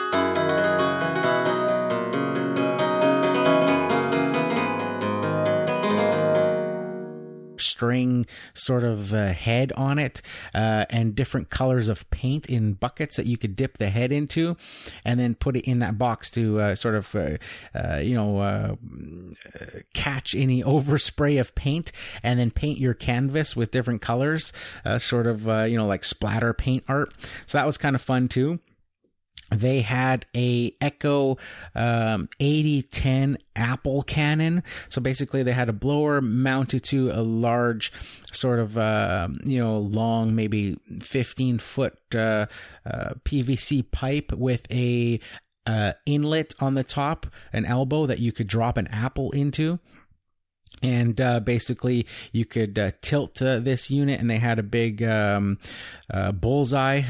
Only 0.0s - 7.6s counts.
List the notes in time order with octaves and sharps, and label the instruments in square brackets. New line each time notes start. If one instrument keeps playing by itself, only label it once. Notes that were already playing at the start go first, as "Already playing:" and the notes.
Already playing: [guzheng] F#4 G#4
F#2 E4
D#3 E4
F#4
F#3
G#4
C#3 F#4
E3
F#4
B2 E4
F#3 D#4
F#3
A#2
C#3
F#3
B2 C#4
F#3 D#4
C#3 D#4
F#3 D#4
B3
E3 C#4
C#4
F#2 B3
C#3 A#3
E3 A#3
E3 B3
A#3
G#2 B3
F#3
G#2
D#3
F#3
F#3 B3
G#3
G#2
A#3
D#3
F#3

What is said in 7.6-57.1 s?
string sort of uh, head on it uh, and different colors of paint in buckets that you could dip the head into and then put it in that box to uh, sort of, you know, catch any overspray of paint and then paint your canvas with different colors, uh, sort of, uh, you know, like splatter paint art. So that was kind of fun too they had a Echo um, 8010 Apple cannon. So basically, they had a blower mounted to a large, sort of, uh, you know, long, maybe 15 foot uh, uh, PVC pipe with a uh, inlet on the top, an elbow that you could drop an apple into and uh, basically you could uh, tilt uh, this unit and they had a big um, uh, bullseye